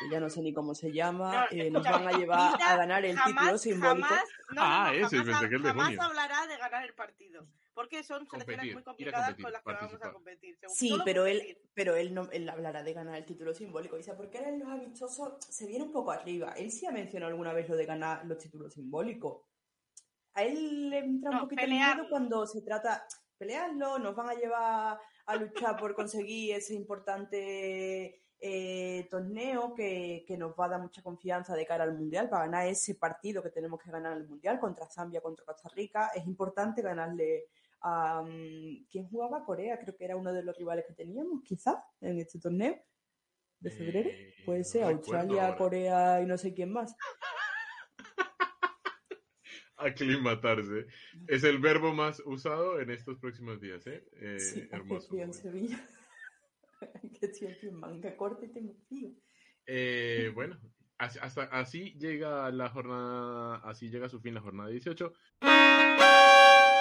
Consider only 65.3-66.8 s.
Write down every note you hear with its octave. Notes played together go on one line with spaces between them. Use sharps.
C#4 D#4
C#5 G5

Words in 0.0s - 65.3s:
que ya no sé ni cómo se llama, eh, nos van a llevar a ganar el título simbólico. Jamás, ah, eso, jamás, que jamás hablará de ganar el partido, porque son selecciones muy complicadas con las que vamos a competir. Sí, pero él, pero él, no, él hablará de ganar el título simbólico. Dice, porque él en los amistosos se viene un poco arriba. Él sí ha mencionado alguna vez lo de ganar los títulos simbólicos. A él le entra un poquito miedo cuando se trata pelearlo, nos van a llevar a luchar por conseguir ese importante eh, torneo que, nos va a dar mucha confianza de cara al Mundial, para ganar ese partido que tenemos que ganar el Mundial contra Zambia, contra Costa Rica. Es importante ganarle a... Um, ¿Quién jugaba? Corea, creo que era uno de los rivales que teníamos, quizás, en este torneo de febrero. Eh, Puede ser Australia, Corea y no sé quién más aclimatarse. Es el verbo más usado en estos próximos días, ¿eh? eh sí, hermoso. Frío en Sevilla. que tiempo manga corta y tengo frío. Eh, bueno, hasta así llega la jornada, así llega a su fin la jornada 18.